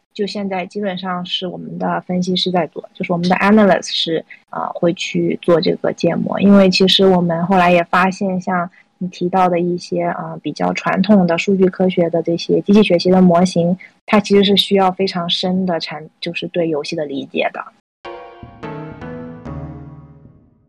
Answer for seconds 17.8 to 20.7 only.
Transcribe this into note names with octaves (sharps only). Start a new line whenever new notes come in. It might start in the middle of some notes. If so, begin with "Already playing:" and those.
F4 A#4 B4 C#5 G5
D#3 A3 C#4 A4
A2 E3 B3
D#2 C#3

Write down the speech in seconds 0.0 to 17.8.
就现在基本上是我们的分析师在做，就是我们的 analyst 是啊会去做这个建模，因为其实我们后来也发现，像你提到的一些啊比较传统的数据科学的这些机器学习的模型，它其实是需要非常深的产，就是对游戏的理解的，